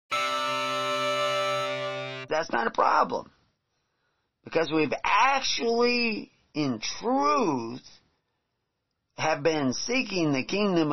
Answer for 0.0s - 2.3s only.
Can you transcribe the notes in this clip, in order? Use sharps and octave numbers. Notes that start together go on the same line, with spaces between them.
C3 D5 E6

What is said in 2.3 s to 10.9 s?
that's not a problem. Because we've actually, in truth, have been seeking the kingdom